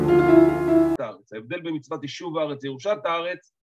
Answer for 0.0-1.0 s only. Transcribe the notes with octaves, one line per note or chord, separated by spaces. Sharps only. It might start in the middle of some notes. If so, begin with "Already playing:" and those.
Already playing: D2 D3 F3
F4
F4
E4
F4
E4